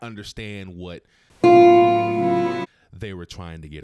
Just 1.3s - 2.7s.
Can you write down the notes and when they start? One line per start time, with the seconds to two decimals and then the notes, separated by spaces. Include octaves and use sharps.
1.44 A2 F#3 B3 F4
2.19 C#3 F#3 B3 E4